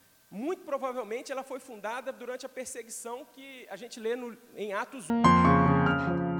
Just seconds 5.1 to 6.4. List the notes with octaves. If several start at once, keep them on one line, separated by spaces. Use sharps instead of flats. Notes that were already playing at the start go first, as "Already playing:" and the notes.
Already playing: A#3
F2 C6
C#3 C#6
C#3
C#3 F6
F3